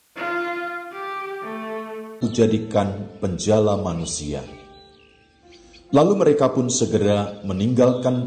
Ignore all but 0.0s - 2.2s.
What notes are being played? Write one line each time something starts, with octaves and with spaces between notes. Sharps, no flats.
F4
G4
A3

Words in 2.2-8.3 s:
kujadikan penjala manusia.' Lalu mereka pun segera meninggalkan